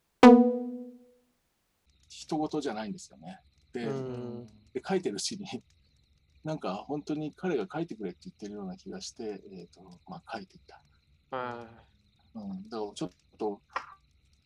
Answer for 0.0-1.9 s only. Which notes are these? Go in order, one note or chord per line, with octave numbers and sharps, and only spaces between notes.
A#3 B3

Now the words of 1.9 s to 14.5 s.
人事じゃないんですよね。で,、うんで書いてるうちになんか本当に彼が書いてくれって言ってるような気がして、えーとまあ、書いていった。はうん、だからちょっと、